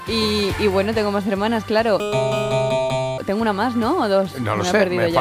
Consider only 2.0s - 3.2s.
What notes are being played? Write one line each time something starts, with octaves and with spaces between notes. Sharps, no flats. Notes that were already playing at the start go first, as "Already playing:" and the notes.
Already playing: G#3
C3
G#3
C3
C3
C3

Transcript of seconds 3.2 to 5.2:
Tengo una más, ¿no? ¿O dos? No lo Me sé, me ya.